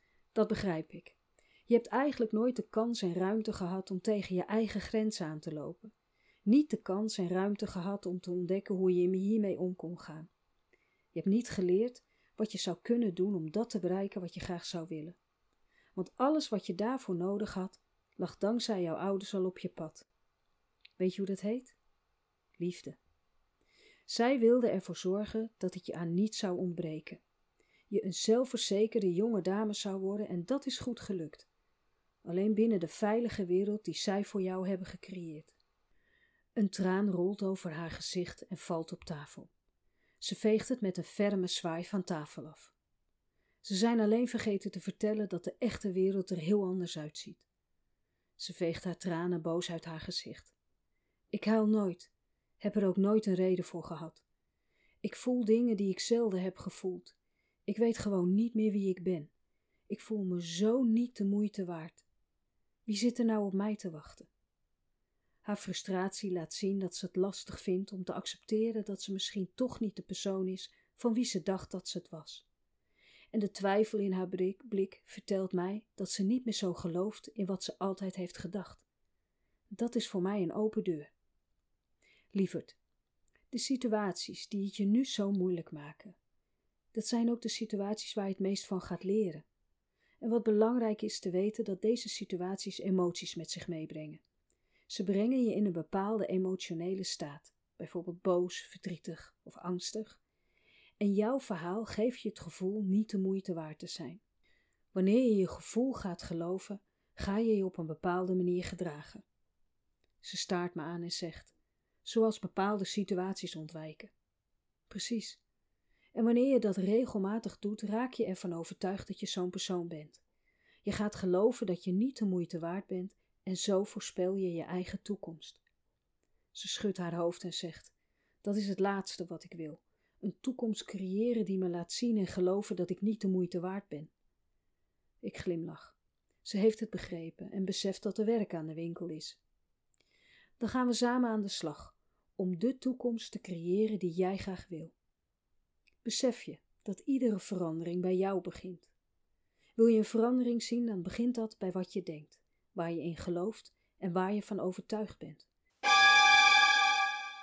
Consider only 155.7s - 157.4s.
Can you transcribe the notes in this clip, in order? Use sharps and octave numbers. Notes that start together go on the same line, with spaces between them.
G5 G#5 D6 G#6